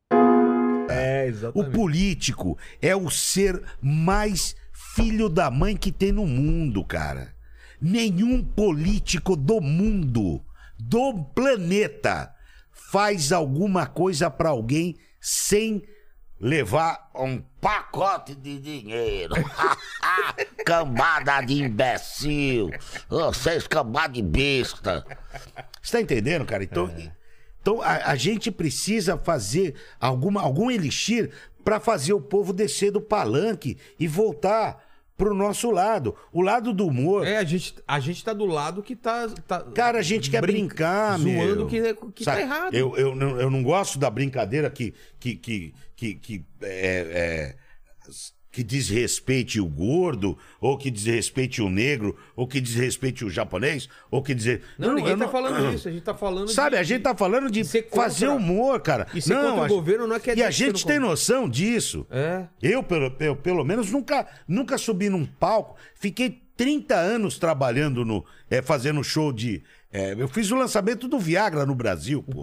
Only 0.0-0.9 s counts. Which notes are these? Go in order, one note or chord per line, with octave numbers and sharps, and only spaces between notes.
B3 F4 G#4